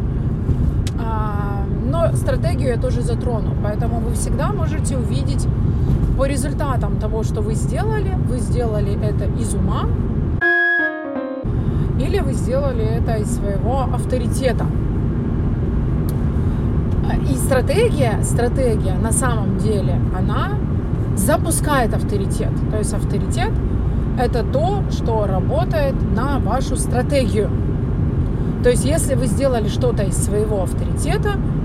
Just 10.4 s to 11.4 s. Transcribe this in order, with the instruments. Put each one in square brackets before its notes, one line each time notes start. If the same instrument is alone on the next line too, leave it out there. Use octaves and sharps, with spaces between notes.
[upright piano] F4 [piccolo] G#6
[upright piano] D#4
C#4
C4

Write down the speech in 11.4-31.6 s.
или вы сделали это из своего авторитета. И стратегия, стратегия на самом деле, она запускает авторитет. То есть авторитет– это то, что работает на вашу стратегию. То есть если вы сделали что-то из своего авторитета,